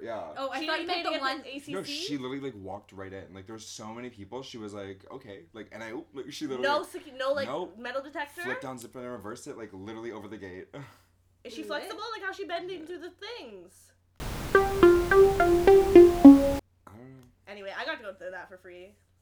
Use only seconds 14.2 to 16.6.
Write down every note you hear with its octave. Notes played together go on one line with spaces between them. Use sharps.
G4
F4
G4
F4
G4
F4
C#4